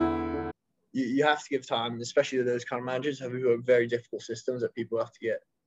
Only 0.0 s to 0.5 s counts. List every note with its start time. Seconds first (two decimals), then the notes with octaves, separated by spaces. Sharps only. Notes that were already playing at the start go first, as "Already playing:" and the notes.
Already playing: E2 D3 E4
0.33 D3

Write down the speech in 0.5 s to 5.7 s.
you, you have to give time, especially those kind of managers who have very difficult systems that people have to get